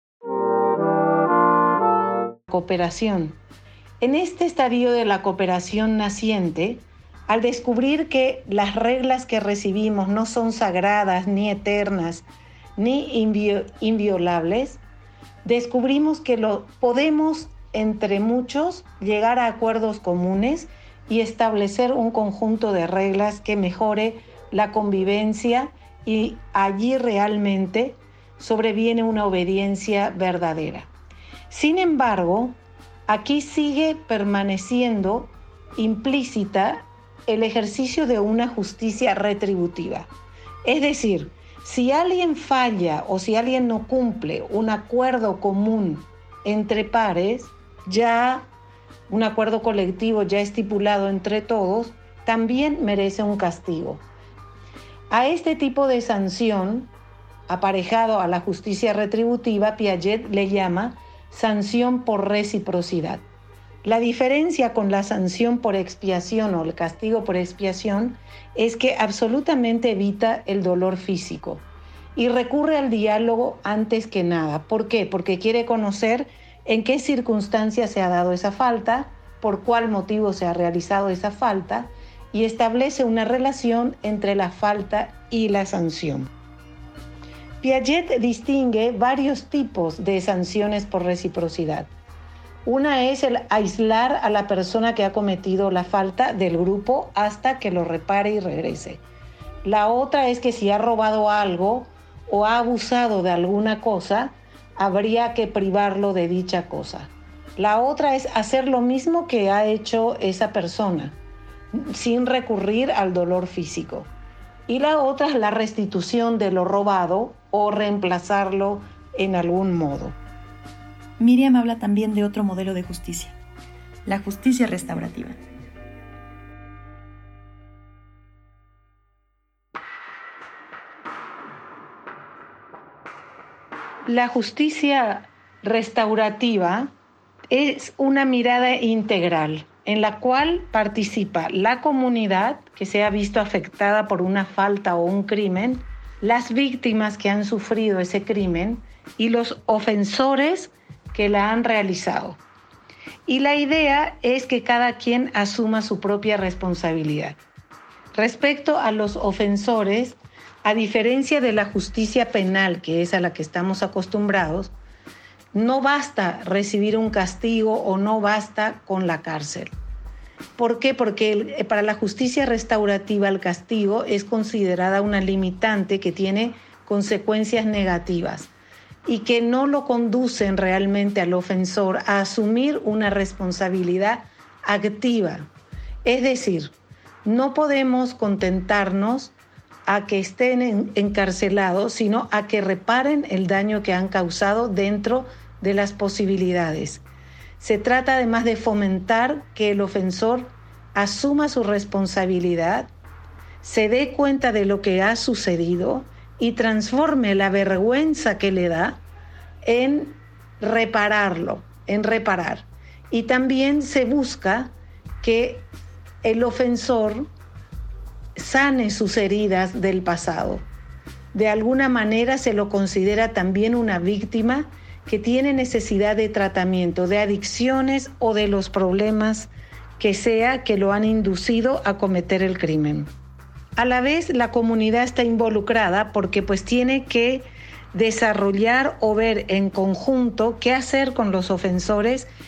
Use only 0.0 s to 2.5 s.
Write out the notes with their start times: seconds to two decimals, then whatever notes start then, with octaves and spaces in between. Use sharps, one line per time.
0.24 A#2 G3 C4 G4 A#4
0.75 E3 G3 D4
1.26 F3 A#3 D4 F4
1.76 A#2 G3 A#3 F4 A4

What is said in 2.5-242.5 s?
cooperación. En este estadio de la cooperación naciente, al descubrir que las reglas que recibimos no son sagradas, ni eternas, ni inviolables, descubrimos que lo podemos entre muchos llegar a acuerdos comunes y establecer un conjunto de reglas que mejore la convivencia y allí realmente sobreviene una obediencia verdadera. Sin embargo, aquí sigue permaneciendo implícita el ejercicio de una justicia retributiva. Es decir, si alguien falla o si alguien no cumple un acuerdo común entre pares, ya un acuerdo colectivo ya estipulado entre todos, también merece un castigo. A este tipo de sanción, aparejado a la justicia retributiva, Piaget le llama sanción por reciprocidad. La diferencia con la sanción por expiación o el castigo por expiación es que absolutamente evita el dolor físico y recurre al diálogo antes que nada. ¿Por qué? Porque quiere conocer en qué circunstancias se ha dado esa falta, por cuál motivo se ha realizado esa falta y establece una relación entre la falta y la sanción. Piaget distingue varios tipos de sanciones por reciprocidad. Una es el aislar a la persona que ha cometido la falta del grupo hasta que lo repare y regrese. La otra es que si ha robado algo o ha abusado de alguna cosa, habría que privarlo de dicha cosa. La otra es hacer lo mismo que ha hecho esa persona, sin recurrir al dolor físico. Y la otra es la restitución de lo robado o reemplazarlo en algún modo. Miriam habla también de otro modelo de justicia, la justicia restaurativa. La justicia restaurativa es una mirada integral en la cual participa la comunidad que se ha visto afectada por una falta o un crimen, las víctimas que han sufrido ese crimen y los ofensores que la han realizado. Y la idea es que cada quien asuma su propia responsabilidad. Respecto a los ofensores, a diferencia de la justicia penal, que es a la que estamos acostumbrados, no basta recibir un castigo o no basta con la cárcel. ¿Por qué? Porque eh, para la justicia restaurativa el castigo es considerada una limitante que tiene consecuencias negativas y que no lo conducen realmente al ofensor a asumir una responsabilidad activa. Es decir, no podemos contentarnos a que estén encarcelados, sino a que reparen el daño que han causado dentro de las posibilidades. Se trata además de fomentar que el ofensor asuma su responsabilidad, se dé cuenta de lo que ha sucedido y transforme la vergüenza que le da en repararlo, en reparar. Y también se busca que el ofensor sane sus heridas del pasado. De alguna manera se lo considera también una víctima que tiene necesidad de tratamiento, de adicciones o de los problemas que sea que lo han inducido a cometer el crimen. A la vez la comunidad está involucrada porque pues tiene que desarrollar o ver en conjunto qué hacer con los ofensores